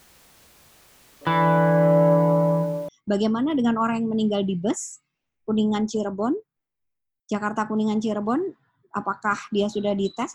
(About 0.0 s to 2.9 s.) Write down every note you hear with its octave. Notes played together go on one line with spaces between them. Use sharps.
D3 E3